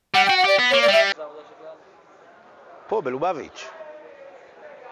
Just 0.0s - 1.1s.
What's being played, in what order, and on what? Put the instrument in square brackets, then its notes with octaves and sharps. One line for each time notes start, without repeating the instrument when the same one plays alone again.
[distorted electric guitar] G3 [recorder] F#5
[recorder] G5
[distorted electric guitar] F#4
[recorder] F#5
[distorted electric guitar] G4 [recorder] D5
[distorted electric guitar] B3
[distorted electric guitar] A#3 [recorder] C#5
[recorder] D5
[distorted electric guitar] G3 [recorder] E5